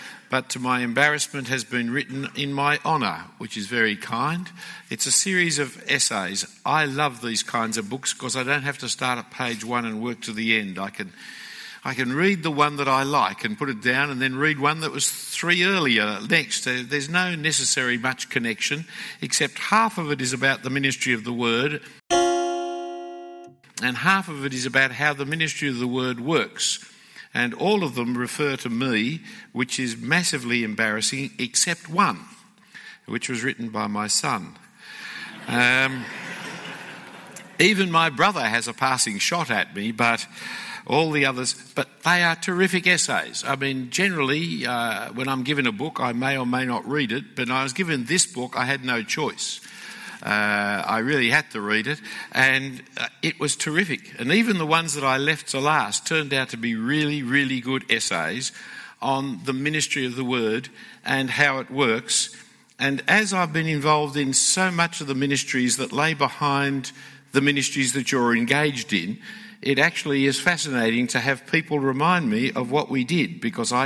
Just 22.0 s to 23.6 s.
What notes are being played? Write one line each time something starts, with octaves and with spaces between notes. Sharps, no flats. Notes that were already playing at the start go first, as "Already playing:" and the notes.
C#4 F4